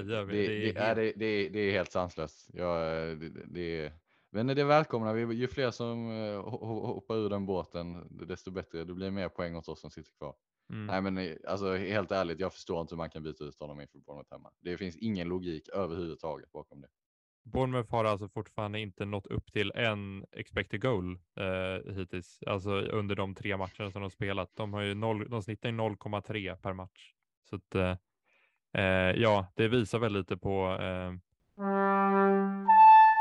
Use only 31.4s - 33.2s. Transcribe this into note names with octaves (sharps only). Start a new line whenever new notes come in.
G3
A5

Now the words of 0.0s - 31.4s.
Det, det, det, är, det, det, det är helt sanslöst. Det, det, men det välkomnar vi. Ju fler som eh, hoppar ur den båten, desto bättre. Det blir mer poäng åt oss som sitter kvar. Mm. Nej, men eh, alltså helt ärligt, jag förstår inte hur man kan byta ut honom inför Bournemouth hemma. Det finns ingen logik överhuvudtaget bakom det. Bournemouth har alltså fortfarande inte nått upp till en expected goal eh, hittills, alltså under de tre matcherna som de spelat. De har ju noll, de snittar 0,3 per match. Så att, eh, eh, ja, det visar väl lite på eh,